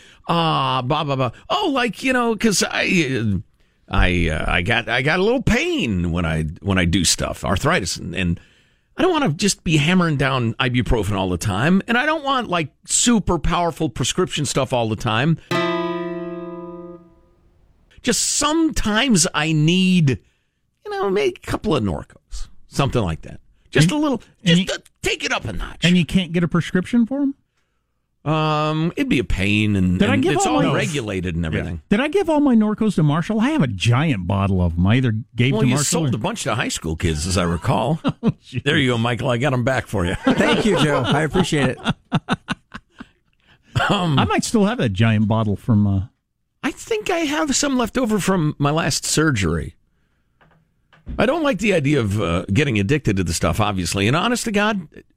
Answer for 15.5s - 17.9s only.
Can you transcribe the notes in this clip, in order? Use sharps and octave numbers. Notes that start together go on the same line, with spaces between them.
F3 E4